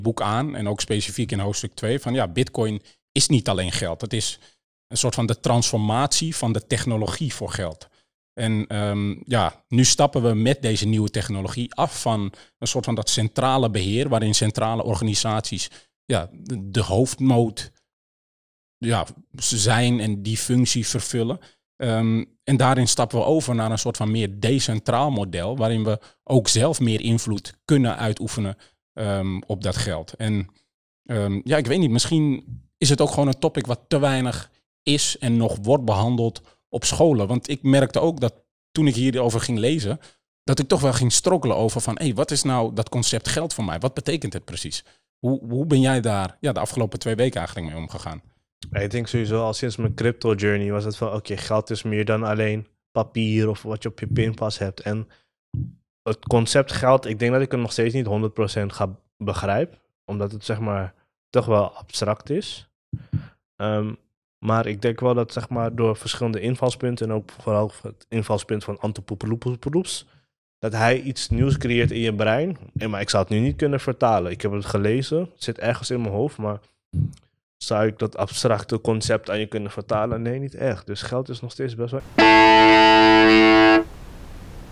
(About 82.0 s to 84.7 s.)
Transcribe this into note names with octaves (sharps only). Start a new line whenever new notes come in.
E4 A4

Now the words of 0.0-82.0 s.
boek aan, en ook specifiek in hoofdstuk 2, van ja, bitcoin is niet alleen geld. Het is een soort van de transformatie van de technologie voor geld. En ehm, ja, nu stappen we met deze nieuwe technologie af van een soort van dat centrale beheer, waarin centrale organisaties ja, de, de hoofdmoot ja, zijn en die functie vervullen. Ehm, en daarin stappen we over naar een soort van meer decentraal model, waarin we ook zelf meer invloed kunnen uitoefenen ehm, op dat geld. En ehm, ja, ik weet niet, misschien is het ook gewoon een topic wat te weinig is en nog wordt behandeld op scholen. Want ik merkte ook dat toen ik hierover ging lezen, dat ik toch wel ging strokkelen over van, hé, hey, wat is nou dat concept geld voor mij? Wat betekent het precies? Hoe, hoe ben jij daar ja, de afgelopen twee weken eigenlijk mee omgegaan? Ik denk sowieso al sinds mijn crypto journey was het van oké, geld is meer dan alleen papier of wat je op je pinpas hebt. En het concept geld, ik denk dat ik het nog steeds niet 100% ga begrijpen, omdat het zeg maar toch wel abstract is. Ehm, maar ik denk wel dat zeg maar door verschillende invalspunten en ook vooral het invalspunt van Antopoepeloepoepoeloeps, dat hij iets nieuws creëert in je brein. En maar ik zou het nu niet kunnen vertalen. Ik heb het gelezen, het zit ergens in mijn hoofd, maar zou ik dat abstracte concept aan je kunnen vertalen? Nee, niet echt. Dus geld is nog steeds best wel